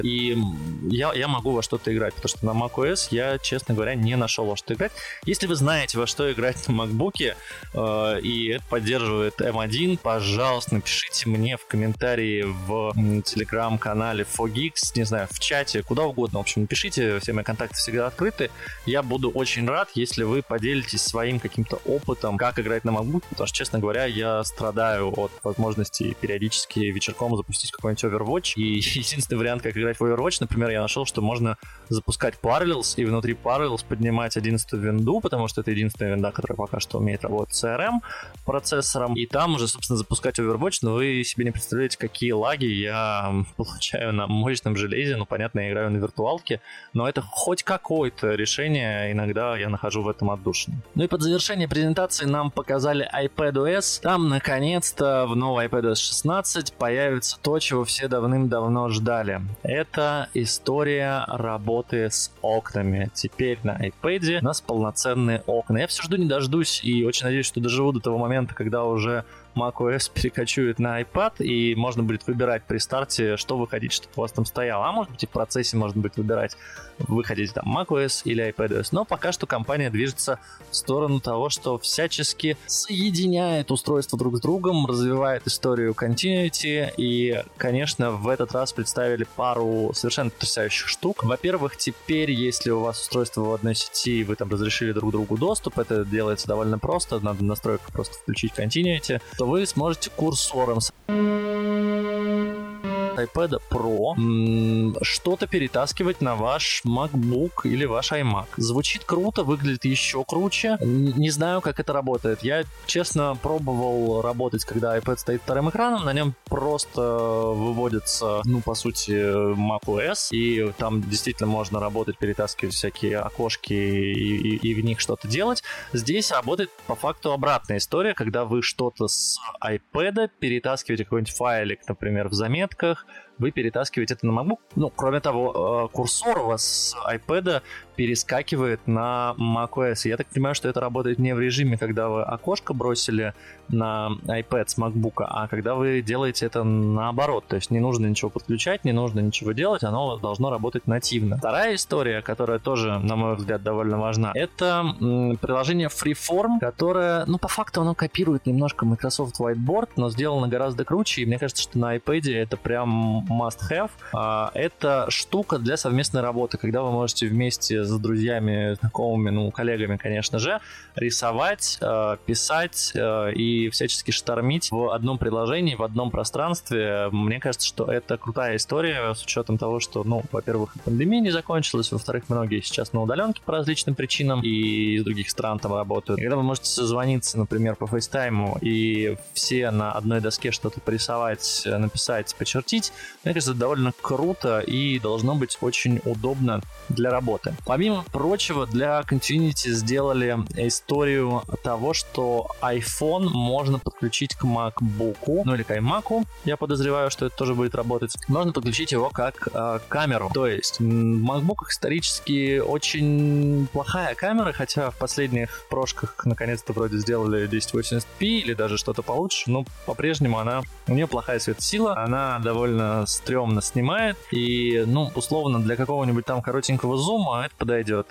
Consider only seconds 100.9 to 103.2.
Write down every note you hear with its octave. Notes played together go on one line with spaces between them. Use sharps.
G#3
G3